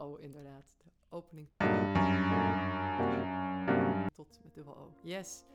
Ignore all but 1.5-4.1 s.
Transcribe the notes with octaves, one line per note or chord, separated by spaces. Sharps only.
G2 A#2 F#3 A3 D#4
F#2
A#2 F#3 A3 D#4
C3 G3 A#3 F#4
G2 C3 G3 A#3 F#4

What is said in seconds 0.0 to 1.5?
O inderdaad. De opening